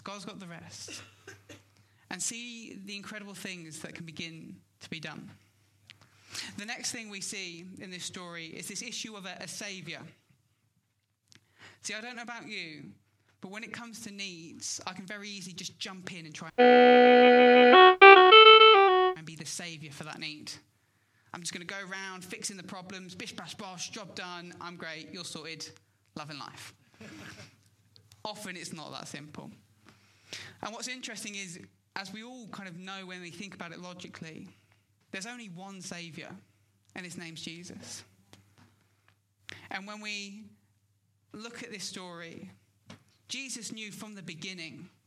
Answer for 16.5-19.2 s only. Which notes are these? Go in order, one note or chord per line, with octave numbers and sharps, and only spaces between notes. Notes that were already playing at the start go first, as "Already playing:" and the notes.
B3
F#4
G4
F#4
A4
A4
A4
G4
F#4